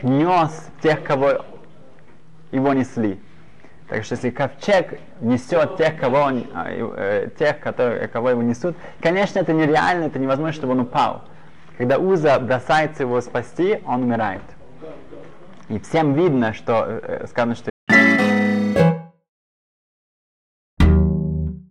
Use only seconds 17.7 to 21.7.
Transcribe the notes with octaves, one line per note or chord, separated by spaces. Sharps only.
A2 F#3 C#4 E4 E5 A6 B6
G#2 A#3
E3 C5 C#5
D#2 F#3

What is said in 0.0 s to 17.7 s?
нес тех, кого его несли. Так что если ковчег несет тех, кого он, э, тех, которые, кого его несут, конечно, это нереально, это невозможно, чтобы он упал. Когда Уза бросается его спасти, он умирает. И всем видно, что э, сказано, что